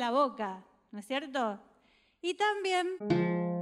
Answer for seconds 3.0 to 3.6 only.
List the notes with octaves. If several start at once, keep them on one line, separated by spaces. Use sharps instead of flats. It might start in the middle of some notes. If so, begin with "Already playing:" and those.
Already playing: G#3
F3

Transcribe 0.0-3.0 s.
la boca, ¿no es cierto? Y también